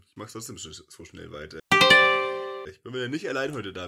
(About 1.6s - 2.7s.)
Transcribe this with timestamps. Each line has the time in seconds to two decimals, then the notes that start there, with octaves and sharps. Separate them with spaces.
1.72 G4
1.81 C5
1.90 D5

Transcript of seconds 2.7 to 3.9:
Ich bin wieder nicht allein heute da.